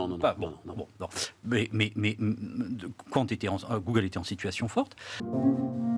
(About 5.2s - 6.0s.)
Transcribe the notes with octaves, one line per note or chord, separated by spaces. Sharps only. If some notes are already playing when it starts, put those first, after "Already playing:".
Already playing: G2 A#2
C3 C4
C#4
C4
A#3